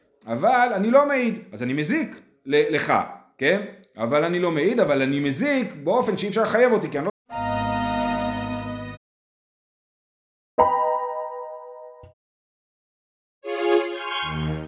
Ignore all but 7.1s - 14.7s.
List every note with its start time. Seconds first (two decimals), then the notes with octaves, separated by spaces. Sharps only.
7.32 G#1 B3 D#5 F5 A#5
10.58 B4 D#5 G5 A#5 B5
13.42 F4 G#4 C#5
13.91 G#5 C6 C#6 F6 G6 G#6
14.22 D#2